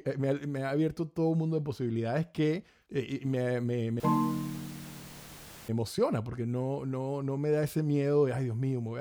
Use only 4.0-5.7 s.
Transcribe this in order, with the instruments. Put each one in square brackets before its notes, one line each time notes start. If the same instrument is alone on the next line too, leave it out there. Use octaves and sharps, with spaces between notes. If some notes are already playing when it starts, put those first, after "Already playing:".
[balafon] D3 F#3 A#3 D#4 A5 C6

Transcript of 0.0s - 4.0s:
Eh, me, me, ha abierto todo un mundo de posibilidades que eh, me, me, me,